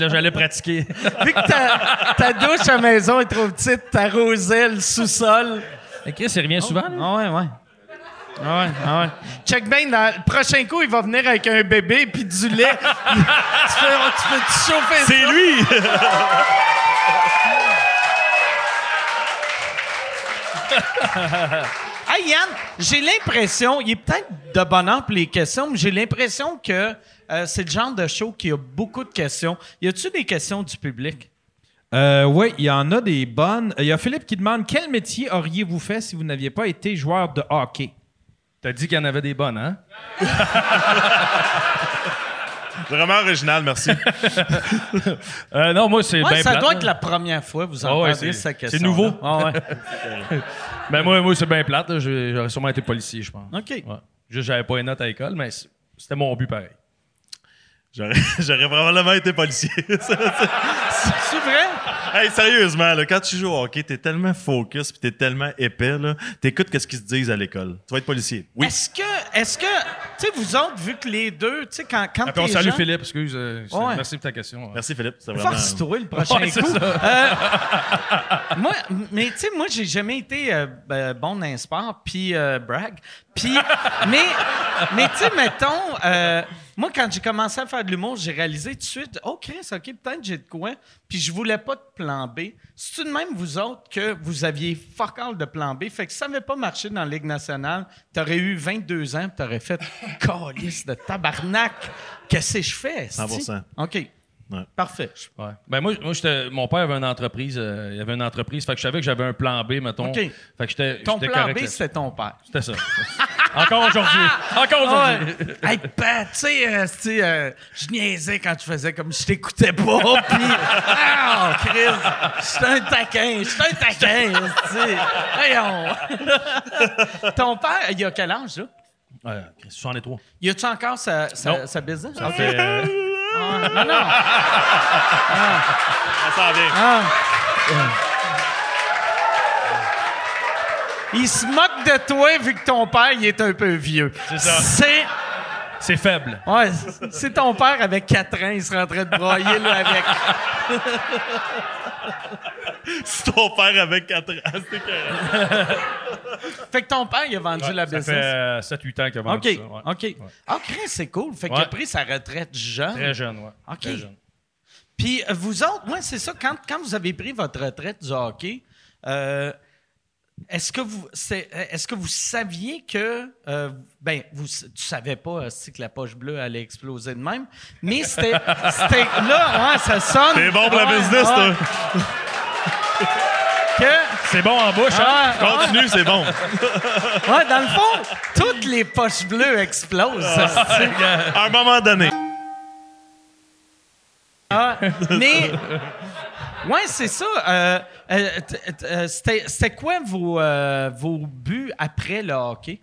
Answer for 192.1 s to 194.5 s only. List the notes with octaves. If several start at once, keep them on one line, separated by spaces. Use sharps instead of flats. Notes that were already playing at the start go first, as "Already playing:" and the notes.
D#4 G5